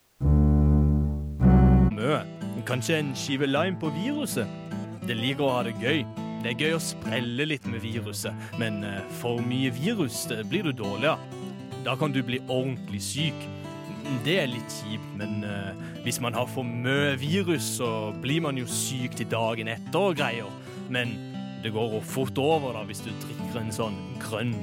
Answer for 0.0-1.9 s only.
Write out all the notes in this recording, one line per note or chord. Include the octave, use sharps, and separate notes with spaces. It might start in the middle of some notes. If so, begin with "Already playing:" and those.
D2
C2 F#3